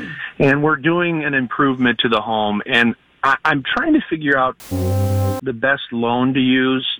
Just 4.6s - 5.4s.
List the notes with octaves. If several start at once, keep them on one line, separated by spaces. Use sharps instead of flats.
F#2 C4
G2
G2